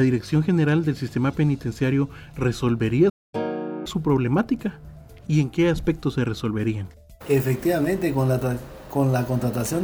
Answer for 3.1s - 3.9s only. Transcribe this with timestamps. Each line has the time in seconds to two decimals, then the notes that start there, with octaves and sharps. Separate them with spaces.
3.34 D#3 F#3 A#3 D#4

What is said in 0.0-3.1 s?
Dirección General del Sistema Penitenciario resolvería